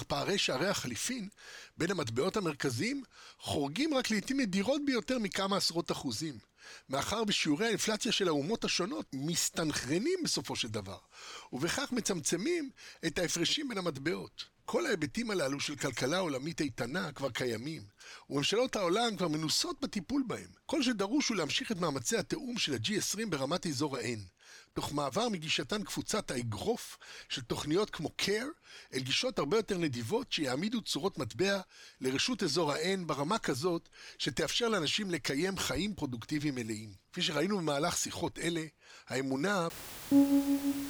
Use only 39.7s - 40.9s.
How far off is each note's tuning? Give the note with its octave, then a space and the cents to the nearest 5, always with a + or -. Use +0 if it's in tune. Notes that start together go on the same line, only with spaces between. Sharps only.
C#4 +15